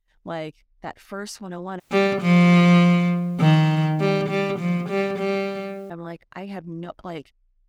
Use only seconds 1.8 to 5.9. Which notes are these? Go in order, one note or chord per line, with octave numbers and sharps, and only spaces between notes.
G3
F3
D#3
G3
G3
F3
G3
G3